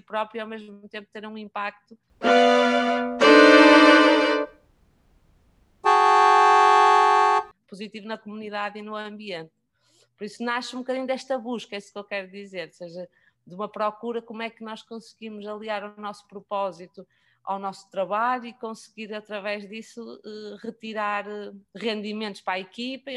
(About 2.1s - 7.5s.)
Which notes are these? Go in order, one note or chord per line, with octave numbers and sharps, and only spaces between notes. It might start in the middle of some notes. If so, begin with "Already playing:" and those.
B3 D5 F5
D4 D#4 A4 B4 C5 D5
F#4 G#4 G5 A5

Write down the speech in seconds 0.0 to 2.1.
próprio e ao mesmo tempo ter um impacto